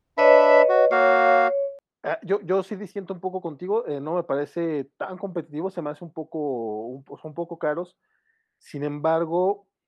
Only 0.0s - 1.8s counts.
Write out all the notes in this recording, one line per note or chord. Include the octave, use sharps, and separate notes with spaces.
D4 B4 C#5 D#5 E5 B5
F#4
A#3 F#4 C#5 F5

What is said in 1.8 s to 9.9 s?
ah, yo, sí disiento un poco contigo, eh, no me parece tan competitivo, se me hace un poco, un, un poco caros. Sin embargo,